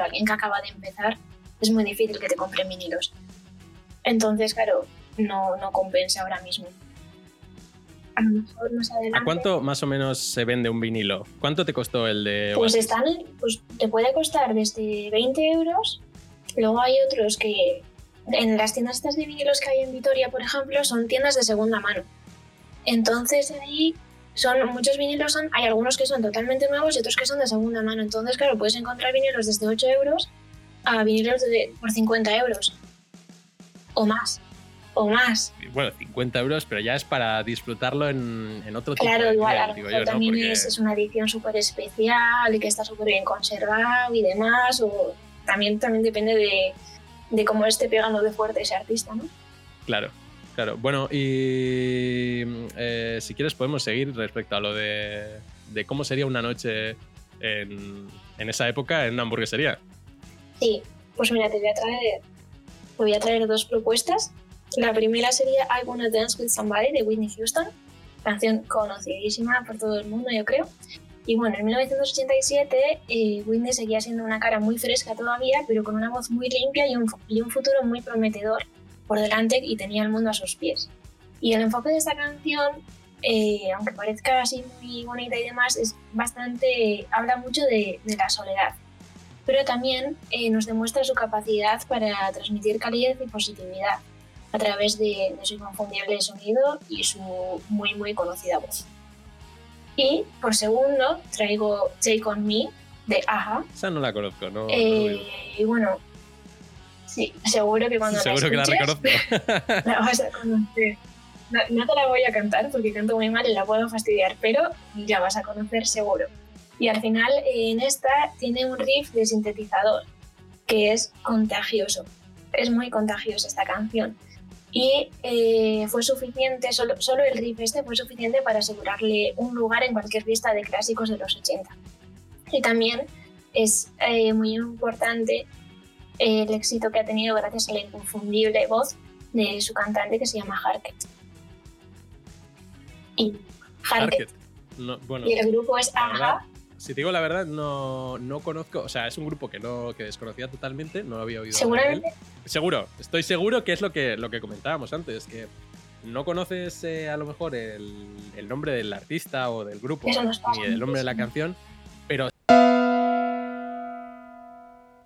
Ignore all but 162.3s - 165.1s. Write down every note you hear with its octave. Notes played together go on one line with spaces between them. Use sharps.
B3 E5 F5